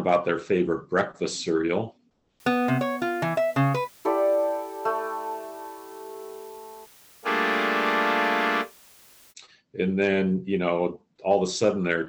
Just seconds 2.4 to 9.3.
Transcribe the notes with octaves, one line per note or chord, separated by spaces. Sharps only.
B3
C3
C#5
F4
E3
E5
C#3
B4
E4 G4 A4 D5
A3
G3 A3 A#3 D4 F4 G#4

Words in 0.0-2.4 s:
about their favorite breakfast cereal.